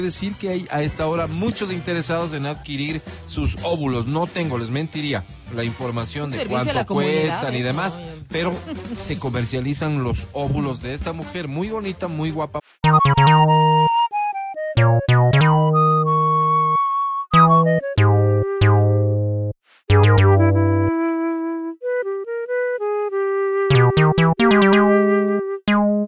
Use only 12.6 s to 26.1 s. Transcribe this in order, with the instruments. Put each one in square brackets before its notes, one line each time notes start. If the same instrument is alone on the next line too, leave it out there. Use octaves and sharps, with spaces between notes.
[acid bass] D#3 [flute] A#5
[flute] D#6
C#6
[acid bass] C#3
[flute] B5
[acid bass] C#3 [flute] A#5
[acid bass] D#3
[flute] A#5
G#5
G5
D#5
[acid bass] A#2 [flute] C#5
[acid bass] B2 [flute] D#5
[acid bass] C#3
[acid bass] D#3 [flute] B5
[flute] D#6
C#6
[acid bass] E3 [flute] D#6
[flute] C#6
D#5
C#5
[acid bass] G#2 [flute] G4
[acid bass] G#2
[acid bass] G2 [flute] G#4
[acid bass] G#2 [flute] A#4
[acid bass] G2 [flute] G4
[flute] E4
E4
B4
G4
A#4
B4
G#4
G4
[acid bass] C#3
B2
D#3
E3
[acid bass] A#3 [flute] G4
[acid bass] G#3
G3
G#3
G#3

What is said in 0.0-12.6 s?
decir que hay a esta hora muchos interesados en adquirir sus óvulos. No tengo, les mentiría la información de cuánto cuestan y demás, pero se comercializan los óvulos de esta mujer muy bonita, muy guapa,